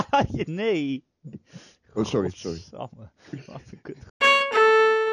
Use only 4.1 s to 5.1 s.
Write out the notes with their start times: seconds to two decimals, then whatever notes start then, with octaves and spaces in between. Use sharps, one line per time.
4.21 C#5
4.53 A4